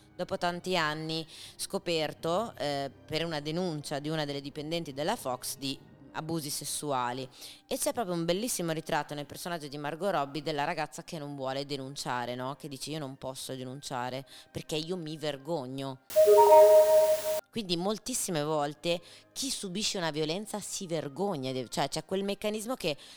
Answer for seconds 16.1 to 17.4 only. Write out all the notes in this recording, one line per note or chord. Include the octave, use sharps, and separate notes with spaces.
D#5
G#4
A#5
D#5